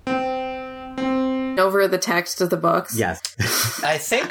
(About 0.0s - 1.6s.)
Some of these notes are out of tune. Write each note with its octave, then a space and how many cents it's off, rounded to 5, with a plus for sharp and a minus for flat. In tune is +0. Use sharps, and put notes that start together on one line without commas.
C4 -15
C4 +0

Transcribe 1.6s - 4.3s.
over the text of the books. Yes. I think